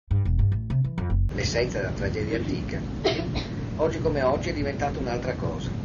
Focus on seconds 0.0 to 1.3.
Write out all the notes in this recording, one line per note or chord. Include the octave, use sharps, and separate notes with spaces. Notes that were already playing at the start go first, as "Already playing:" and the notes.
G2
E1
G2
A1
C3
E3
F2
F#1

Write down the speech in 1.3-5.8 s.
l'essenza della tragedia antica, oggi come oggi è diventato un'altra cosa